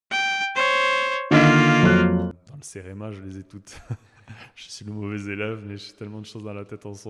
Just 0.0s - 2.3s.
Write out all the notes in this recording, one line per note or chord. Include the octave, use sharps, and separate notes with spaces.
G5
C5 C#5
D3 D#3 A#3 F4 D#5
F2 F#3 F#6